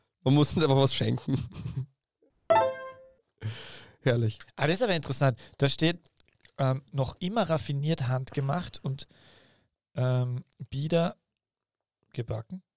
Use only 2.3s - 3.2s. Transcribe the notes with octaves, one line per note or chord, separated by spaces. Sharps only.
E5
A5
C5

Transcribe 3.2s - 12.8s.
Herrlich. Ah, das ist aber interessant. Da steht ähm, noch immer raffiniert handgemacht und ähm, Bieder gebacken.